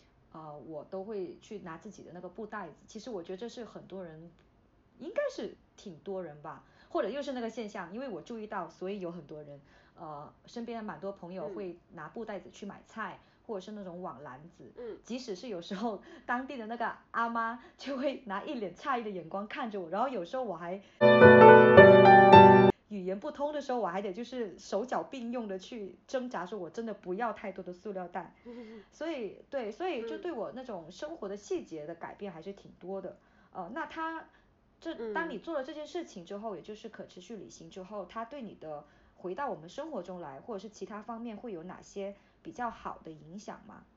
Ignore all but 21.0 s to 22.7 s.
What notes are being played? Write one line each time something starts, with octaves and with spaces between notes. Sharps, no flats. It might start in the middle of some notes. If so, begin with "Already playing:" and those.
Already playing: B2 A3 B4 D5
B2 A3 B4
A4
B4
B2 G3 D5
G5
B2 G3 A5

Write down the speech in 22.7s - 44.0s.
语言不通的时候，我还得就是手脚并用的去挣扎，说我真的不要太多的塑料袋。所以对，所以就对我那种生活的细节的改变还是挺多的。呃，那他这当你做了这件事情之后，也就是可持续旅行之后，他对你的回到我们生活中来，或者是其他方面会有哪些比较好的影响吗？